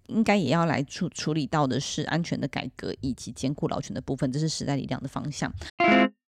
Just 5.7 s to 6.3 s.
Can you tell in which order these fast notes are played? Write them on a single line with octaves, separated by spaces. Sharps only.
F4 E4 G#3 C4